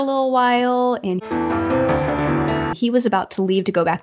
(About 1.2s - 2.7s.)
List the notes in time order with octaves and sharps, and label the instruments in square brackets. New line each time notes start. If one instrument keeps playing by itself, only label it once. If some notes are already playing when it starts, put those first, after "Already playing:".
Already playing: [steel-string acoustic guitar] A3
[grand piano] E2 E3 [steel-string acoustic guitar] D4
[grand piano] G2 G3 [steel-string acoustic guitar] E3
[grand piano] C3 [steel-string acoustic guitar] C4
[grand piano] D2 D3 [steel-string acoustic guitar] D4
[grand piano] D2 D3 [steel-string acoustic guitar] D4
[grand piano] D3
[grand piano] E2 E3 [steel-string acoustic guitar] F#3
[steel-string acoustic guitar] A3